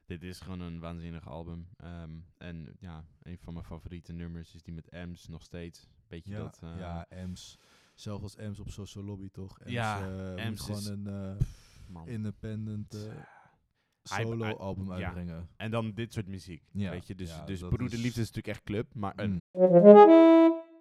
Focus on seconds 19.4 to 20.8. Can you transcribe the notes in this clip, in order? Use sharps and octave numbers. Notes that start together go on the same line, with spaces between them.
F#3
F3
G#3
G#4
E4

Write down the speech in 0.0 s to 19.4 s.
Dit is gewoon een waanzinnig album. Ehm, en ja, een van mijn favoriete nummers is die met Ems nog steeds. Beetje Ja, dat... ja, Ems. Zelfs als Ems op Social Lobby, toch? Ems, Ja, Ems is- gewoon een independent solo-album ja. uitbrengen. En dan dit soort muziek. Ja, Weet je, dus, ja, dus Broederliefde is- is natuurlijk echt club maar, en, Mm.